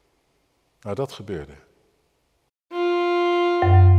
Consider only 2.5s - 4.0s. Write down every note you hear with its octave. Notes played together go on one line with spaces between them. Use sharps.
F4
F#2